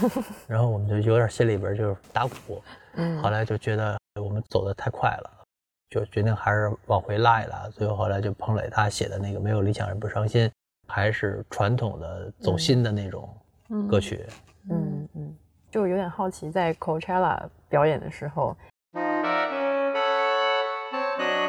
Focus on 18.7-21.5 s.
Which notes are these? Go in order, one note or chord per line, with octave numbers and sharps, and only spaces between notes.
F3 D#4
A#4 D5 E5 F#5
C#4
A4 C#5 F#5 B5
C4 C#5 A5
F#3 D4 C#5 D#5 F#6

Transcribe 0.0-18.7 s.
然后我们就有点心里边就是打鼓。嗯。后来就觉得我们走的太快了。就决定还是往回拉一拉，最后后来就彭磊他写的那个没有理想人不伤心，还是传统的走心的那种歌曲。嗯嗯，就有点好奇，在 Coachella 表演的时候，